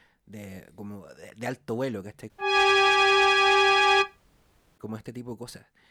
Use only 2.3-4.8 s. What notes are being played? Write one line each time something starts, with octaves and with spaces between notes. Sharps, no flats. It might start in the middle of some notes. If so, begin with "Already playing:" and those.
G4 G#5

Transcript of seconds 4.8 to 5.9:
Como este tipo de cosas.